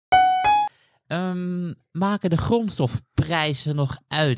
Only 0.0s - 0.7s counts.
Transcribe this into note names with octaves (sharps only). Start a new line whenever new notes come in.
F#5
G#5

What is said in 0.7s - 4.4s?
Ehm, maken de grondstofprijzen nog uit?